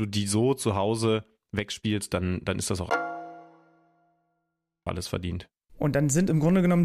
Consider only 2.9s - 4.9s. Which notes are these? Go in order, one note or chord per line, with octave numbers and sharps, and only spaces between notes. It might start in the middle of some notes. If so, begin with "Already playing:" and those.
E3 C#4 F5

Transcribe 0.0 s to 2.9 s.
die so zu Hause wegspielst, dann, dann ist das auch